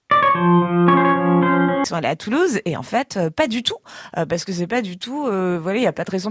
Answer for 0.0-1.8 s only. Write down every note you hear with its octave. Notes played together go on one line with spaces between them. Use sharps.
D5
C#5
F3 C5
F3
C#4 C#5
C5
C#5
F3
C#4 C5
C#4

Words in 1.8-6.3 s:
sont allés à Toulouse. Et en fait, euh, pas du tout. Euh, parce que c'est pas du tout, euh, voilà, il n'y a pas de raison